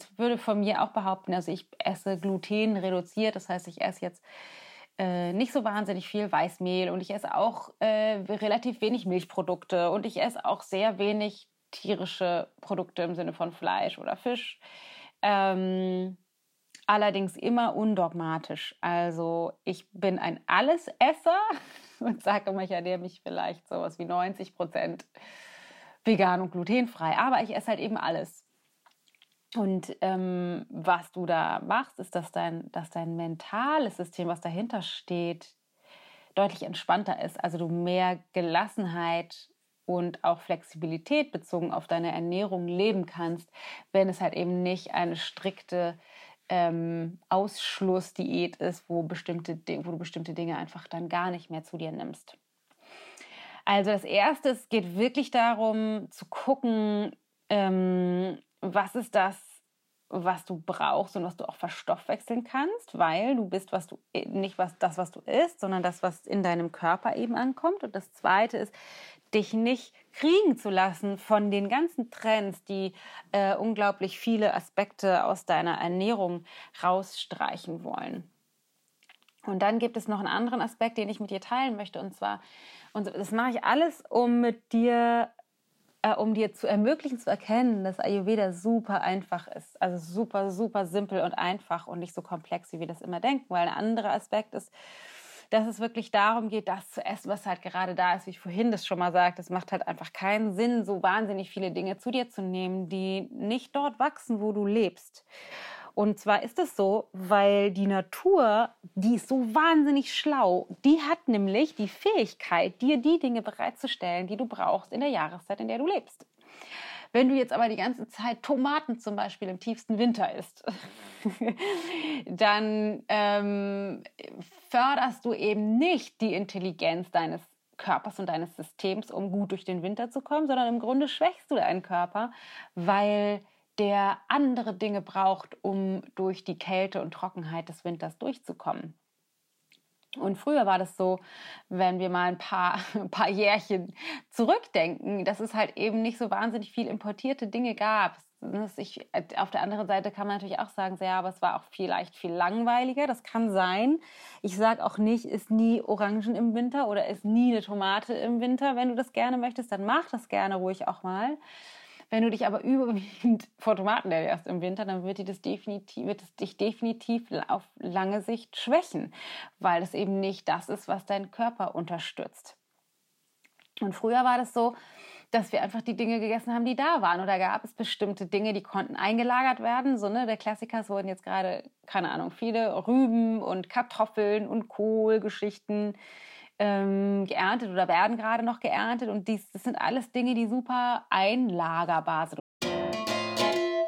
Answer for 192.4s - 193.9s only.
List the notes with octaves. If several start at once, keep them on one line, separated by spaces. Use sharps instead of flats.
E2 G2 D3 F3
A3
F2 A2 F4 D#5 F5
G#3 C#4 F4 A4 B4 E5
F4 E5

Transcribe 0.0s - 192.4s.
würde von mir auch behaupten, also ich esse Gluten reduziert, das heißt, ich esse jetzt äh, nicht so wahnsinnig viel Weißmehl und ich esse auch äh, relativ wenig Milchprodukte und ich esse auch sehr wenig tierische Produkte im Sinne von Fleisch oder Fisch. Ähm, allerdings immer undogmatisch. Also ich bin ein Allesesser und sage immer, ich ernähre mich vielleicht sowas wie 90 Prozent vegan und glutenfrei. Aber ich esse halt eben alles. Und ähm, was du da machst, ist, dass dein, dass dein mentales System, was dahinter steht, deutlich entspannter ist. Also du mehr Gelassenheit und auch Flexibilität bezogen auf deine Ernährung leben kannst, wenn es halt eben nicht eine strikte ähm, Ausschlussdiät ist, wo, bestimmte, wo du bestimmte Dinge einfach dann gar nicht mehr zu dir nimmst. Also das Erste, es geht wirklich darum zu gucken, ähm, was ist das, was du brauchst und was du auch verstoffwechseln kannst, weil du bist, was du nicht was das, was du isst, sondern das, was in deinem Körper eben ankommt. Und das Zweite ist, dich nicht kriegen zu lassen von den ganzen Trends, die äh, unglaublich viele Aspekte aus deiner Ernährung rausstreichen wollen. Und dann gibt es noch einen anderen Aspekt, den ich mit dir teilen möchte, und zwar, und das mache ich alles, um mit dir äh, um dir zu ermöglichen zu erkennen, dass Ayurveda super einfach ist. Also super, super simpel und einfach und nicht so komplex, wie wir das immer denken. Weil ein anderer Aspekt ist, dass es wirklich darum geht, das zu essen, was halt gerade da ist, wie ich vorhin das schon mal sagte. Es macht halt einfach keinen Sinn, so wahnsinnig viele Dinge zu dir zu nehmen, die nicht dort wachsen, wo du lebst. Und zwar ist es so, weil die Natur, die ist so wahnsinnig schlau. Die hat nämlich die Fähigkeit, dir die Dinge bereitzustellen, die du brauchst in der Jahreszeit, in der du lebst. Wenn du jetzt aber die ganze Zeit Tomaten zum Beispiel im tiefsten Winter isst, dann ähm, förderst du eben nicht die Intelligenz deines Körpers und deines Systems, um gut durch den Winter zu kommen, sondern im Grunde schwächst du deinen Körper, weil der andere Dinge braucht, um durch die Kälte und Trockenheit des Winters durchzukommen. Und früher war das so, wenn wir mal ein paar, ein paar Jährchen zurückdenken, dass es halt eben nicht so wahnsinnig viel importierte Dinge gab. Ich, auf der anderen Seite kann man natürlich auch sagen, ja, aber es war auch vielleicht viel langweiliger. Das kann sein. Ich sage auch nicht, ist nie Orangen im Winter oder ist nie eine Tomate im Winter. Wenn du das gerne möchtest, dann mach das gerne ruhig auch mal. Wenn du dich aber überwiegend vor Tomaten ernährst im Winter, dann wird, das definitiv, wird es dich definitiv auf lange Sicht schwächen, weil es eben nicht das ist, was dein Körper unterstützt. Und früher war das so, dass wir einfach die Dinge gegessen haben, die da waren. Oder gab es bestimmte Dinge, die konnten eingelagert werden. So, ne, der Klassiker, es wurden jetzt gerade, keine Ahnung, viele Rüben und Kartoffeln und Kohlgeschichten ähm, geerntet oder werden gerade noch geerntet. Und dies, das sind alles Dinge, die super einlagerbar sind.